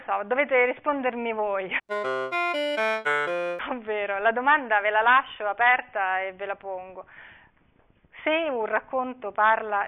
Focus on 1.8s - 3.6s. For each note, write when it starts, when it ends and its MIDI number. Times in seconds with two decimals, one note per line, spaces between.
1.90 2.03 56
2.04 2.25 48
2.32 2.52 65
2.54 2.77 62
2.77 2.96 57
3.05 3.25 50
3.26 3.55 53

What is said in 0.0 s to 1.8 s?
so, dovete rispondermi voi,